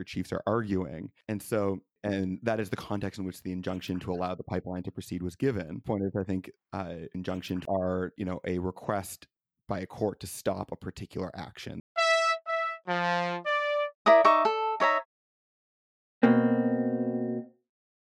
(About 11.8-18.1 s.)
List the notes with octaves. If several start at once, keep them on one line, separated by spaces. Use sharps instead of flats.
E5
E5
F3
D5
E4 A#4 D5 D#6
D#4 E5 C#6 D6
A4
D#4 C#5 E5 A#5
B2 A#3 C4